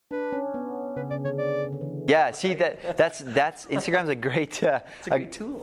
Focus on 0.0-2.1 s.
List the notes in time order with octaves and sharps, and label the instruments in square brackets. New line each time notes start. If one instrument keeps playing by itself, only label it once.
[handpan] D4 [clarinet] B4
[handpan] C#4
B3
[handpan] C#3 [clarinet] B4
[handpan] C#3 [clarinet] D5
[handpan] D3 [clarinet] C#5
[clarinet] D5
[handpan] C#3
D3
E3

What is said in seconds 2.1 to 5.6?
Yeah, see that that's that's Instagram's a great uh, It's a great tool.